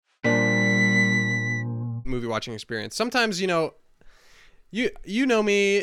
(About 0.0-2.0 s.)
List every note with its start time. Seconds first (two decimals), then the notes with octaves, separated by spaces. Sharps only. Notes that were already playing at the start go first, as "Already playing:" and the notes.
0.24 A#2 F3 G3 A#3 D4 B6